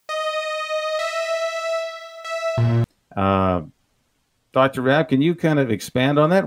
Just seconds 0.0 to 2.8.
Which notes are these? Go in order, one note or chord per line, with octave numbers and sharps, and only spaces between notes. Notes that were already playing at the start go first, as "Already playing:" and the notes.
D#5
E5
E5
A#2